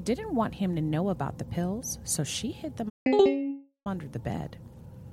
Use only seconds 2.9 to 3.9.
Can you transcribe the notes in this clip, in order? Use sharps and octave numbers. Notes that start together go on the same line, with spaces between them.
C4
G#4
G4
C#4